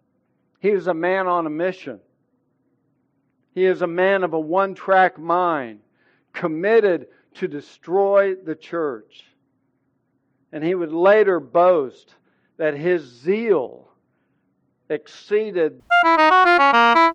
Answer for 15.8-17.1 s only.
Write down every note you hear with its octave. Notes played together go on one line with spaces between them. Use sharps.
F5
E4
D#4
F#4
F4
C#4
A#3
E4